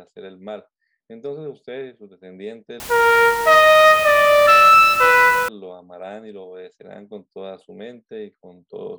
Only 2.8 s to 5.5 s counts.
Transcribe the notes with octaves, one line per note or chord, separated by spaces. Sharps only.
A#4
D#5
D5
E6
B4